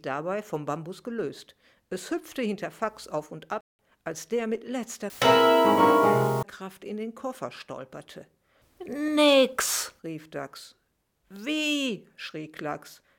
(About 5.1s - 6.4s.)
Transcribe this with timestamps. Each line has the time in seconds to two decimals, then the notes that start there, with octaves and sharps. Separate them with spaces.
5.22 A#3 C4 E4 G#4 A#4 B4
5.65 G#2 C#4
5.77 G2 G3 A#4 C#6
6.03 C3 F3 G#3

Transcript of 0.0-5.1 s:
dabei vom Bambus gelöst. Es hüpfte hinter Fax auf und ab, als der mit letzter